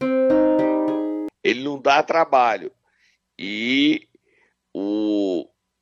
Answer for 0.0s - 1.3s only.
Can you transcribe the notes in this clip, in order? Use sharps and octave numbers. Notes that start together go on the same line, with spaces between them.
C4
D#4
G3
G#4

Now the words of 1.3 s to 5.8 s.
Ele não dá trabalho. E o